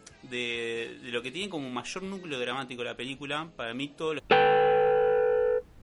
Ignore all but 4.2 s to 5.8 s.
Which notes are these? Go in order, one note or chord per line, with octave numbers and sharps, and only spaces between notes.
A4 B4 G5